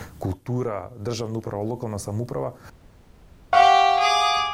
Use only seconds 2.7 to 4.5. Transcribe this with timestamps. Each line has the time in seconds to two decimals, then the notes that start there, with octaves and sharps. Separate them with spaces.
3.53 G4 F5 F#5 C#6
3.99 G#4 D6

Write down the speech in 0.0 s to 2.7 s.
култура, државна управа, локална самоуправа,